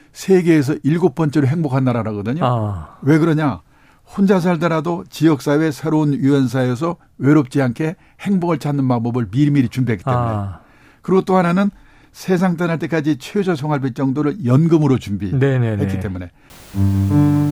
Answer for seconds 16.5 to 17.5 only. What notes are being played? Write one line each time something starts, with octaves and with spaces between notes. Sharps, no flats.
G2
D3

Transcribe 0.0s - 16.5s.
세계에서 일곱 번째로 행복한 나라라거든요. 아. 왜 그러냐? 혼자 살더라도 지역사회 새로운 유연사에서 외롭지 않게 행복을 찾는 방법을 미리미리 준비했기 때문에. 아. 그리고 또 하나는 세상 떠날 때까지 최저 생활비 정도를 연금으로 준비했기 때문에.